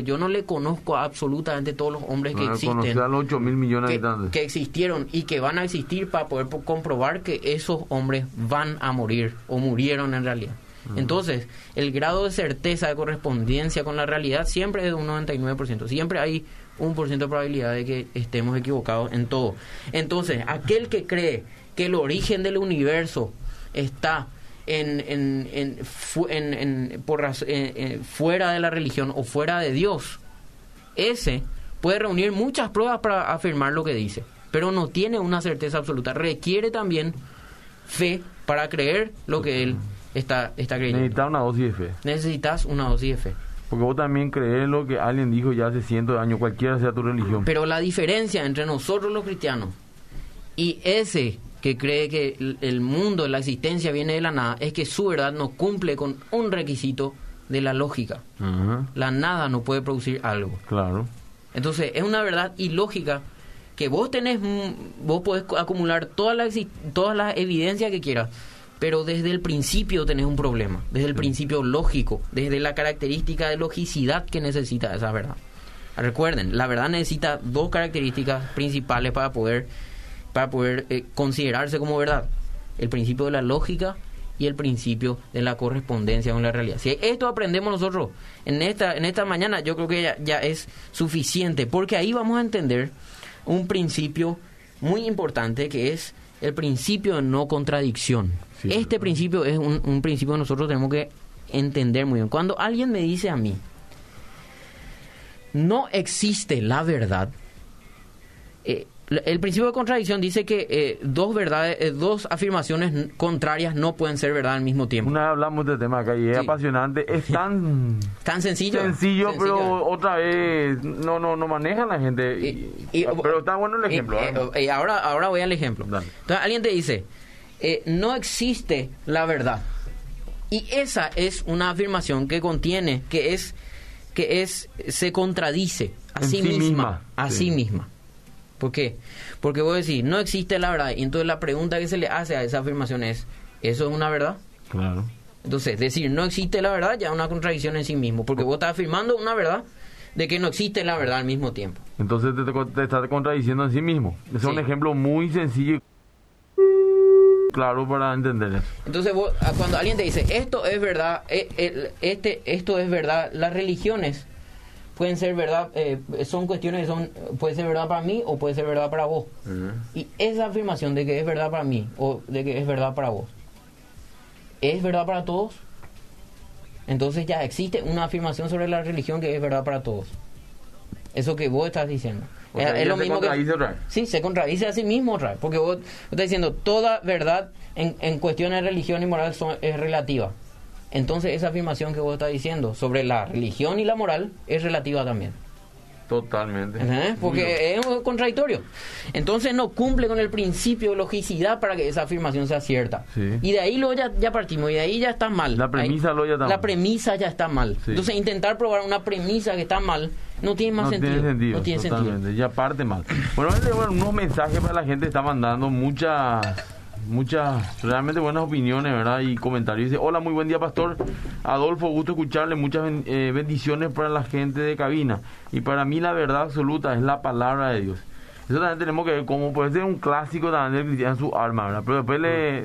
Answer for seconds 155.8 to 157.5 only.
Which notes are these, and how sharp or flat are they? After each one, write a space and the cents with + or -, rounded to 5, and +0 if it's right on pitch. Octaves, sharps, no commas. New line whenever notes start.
G4 -30